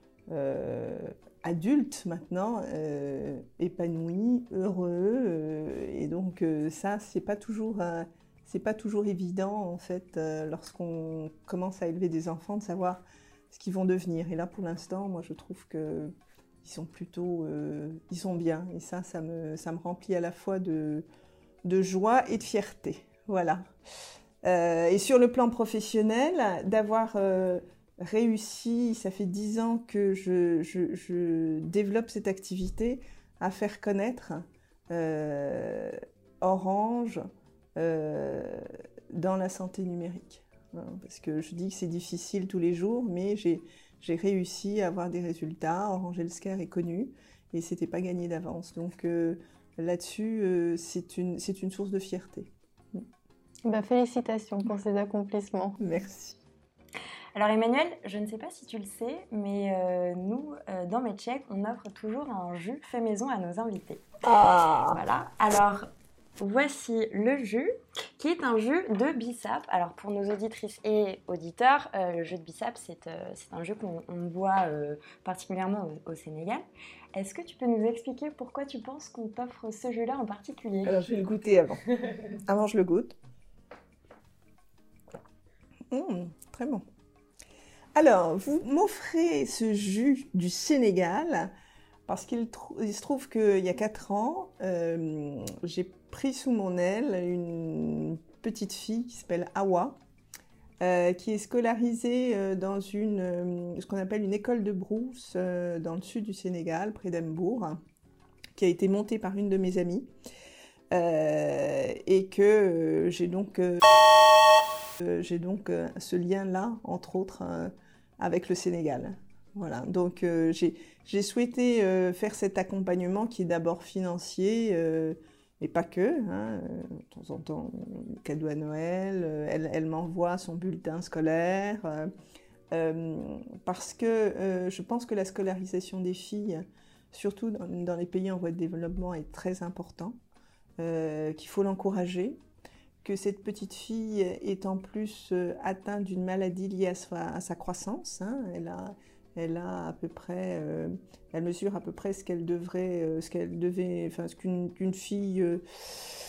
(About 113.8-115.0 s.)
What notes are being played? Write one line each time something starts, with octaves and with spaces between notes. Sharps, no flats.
D#5 A5 C#6